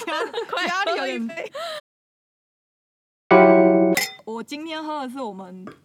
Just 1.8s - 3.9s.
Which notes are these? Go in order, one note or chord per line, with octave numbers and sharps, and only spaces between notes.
F#3 E4 F4 G4 F#5 C#7